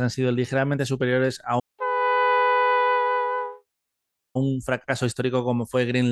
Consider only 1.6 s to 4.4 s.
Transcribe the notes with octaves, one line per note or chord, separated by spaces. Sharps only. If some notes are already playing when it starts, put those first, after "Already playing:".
G#4 B4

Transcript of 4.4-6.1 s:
un fracaso histórico como fue Green